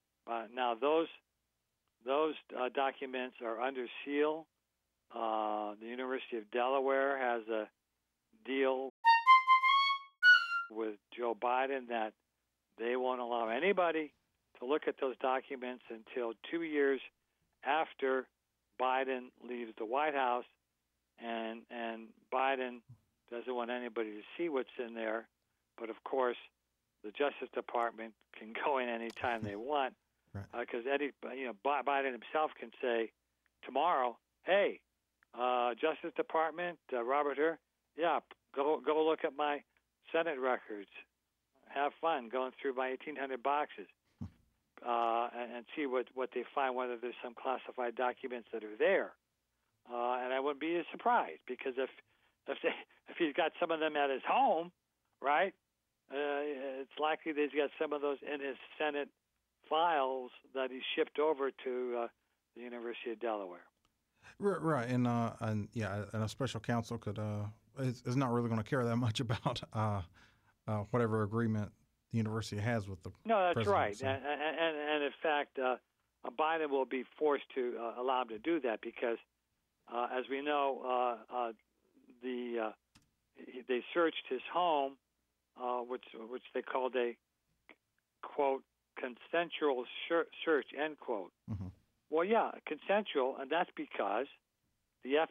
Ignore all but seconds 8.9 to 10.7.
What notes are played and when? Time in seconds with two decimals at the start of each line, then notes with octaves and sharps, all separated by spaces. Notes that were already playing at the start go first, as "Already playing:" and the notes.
9.05 A#5
9.26 C6
9.47 C6
9.61 C6
9.69 C#6
10.23 F#6
10.34 F6